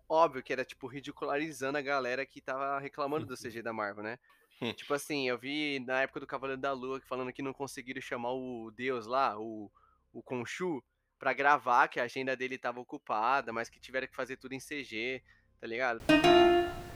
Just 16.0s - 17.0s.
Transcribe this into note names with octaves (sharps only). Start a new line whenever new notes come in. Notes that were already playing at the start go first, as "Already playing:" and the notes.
D#4
A2 F4